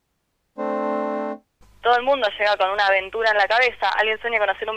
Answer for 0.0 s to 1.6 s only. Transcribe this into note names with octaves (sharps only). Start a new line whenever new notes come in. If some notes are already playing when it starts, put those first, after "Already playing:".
A3 C4 D4 C5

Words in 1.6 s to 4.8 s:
todo el mundo llega con una aventura en la cabeza, alguien sueña con hacer un